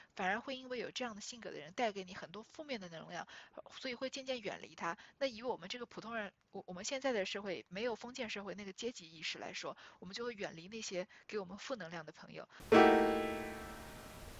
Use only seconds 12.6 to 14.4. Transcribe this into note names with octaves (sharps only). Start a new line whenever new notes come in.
A3 A#3 D#4 E4 F#4 G4